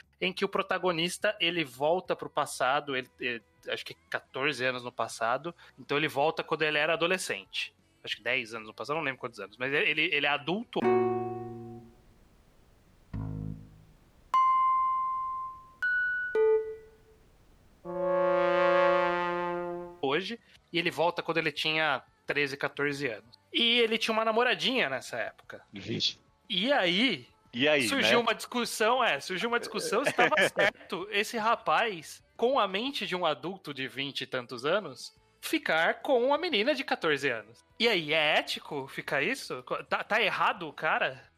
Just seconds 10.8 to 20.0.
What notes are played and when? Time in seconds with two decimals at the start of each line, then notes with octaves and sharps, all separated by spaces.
10.82 A#2 F#4
13.14 G#1
14.34 C6
15.82 F#6
16.35 A4
17.86 F3 C#5